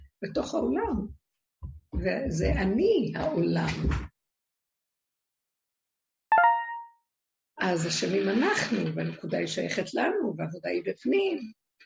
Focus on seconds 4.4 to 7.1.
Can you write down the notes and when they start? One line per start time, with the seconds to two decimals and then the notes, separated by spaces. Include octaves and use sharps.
6.32 A5
6.38 F5
6.44 A#5